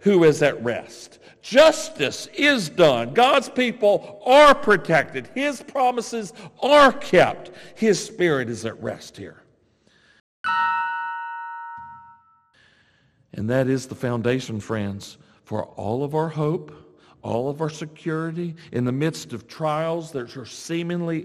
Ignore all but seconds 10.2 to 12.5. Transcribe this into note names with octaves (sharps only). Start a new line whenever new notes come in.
A#5 E6 F#6